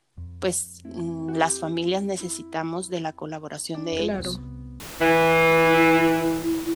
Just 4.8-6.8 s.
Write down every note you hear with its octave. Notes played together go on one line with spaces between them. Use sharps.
E3 E4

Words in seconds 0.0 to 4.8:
pues mm, las familias necesitamos de la colaboración de ellos.